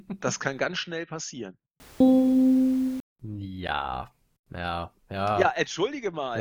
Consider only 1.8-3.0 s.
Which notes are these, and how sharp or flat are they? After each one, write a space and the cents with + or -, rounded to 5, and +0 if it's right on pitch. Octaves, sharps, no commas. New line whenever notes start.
C4 -15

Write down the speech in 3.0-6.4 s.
Ja, ja, ja. Ja, entschuldige mal.